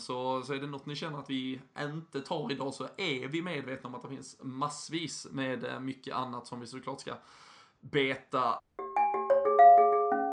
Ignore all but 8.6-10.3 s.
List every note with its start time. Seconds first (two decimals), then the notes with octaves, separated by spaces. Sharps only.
8.79 G4
8.96 G#5
9.14 G4
9.30 C#5
9.45 G#4
9.59 F5
9.78 G#4
9.92 G#4
10.12 C#4